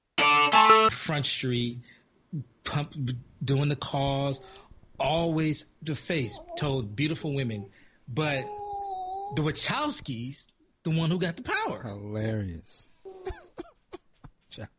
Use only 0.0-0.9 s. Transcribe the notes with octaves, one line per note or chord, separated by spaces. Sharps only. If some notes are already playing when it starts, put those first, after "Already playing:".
A4 D5
A3 G#5 A5 C6
A4 E6